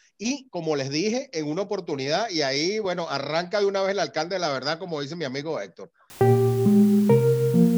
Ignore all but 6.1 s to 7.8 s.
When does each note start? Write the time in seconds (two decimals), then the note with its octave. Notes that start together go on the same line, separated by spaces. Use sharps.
6.21 A#2 G4
6.66 G#3
7.09 C3 A#4
7.54 F3 A#3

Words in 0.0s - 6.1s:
y como les dije en una oportunidad y ahí bueno arranca de una vez el alcalde la verdad como dice mi amigo Héctor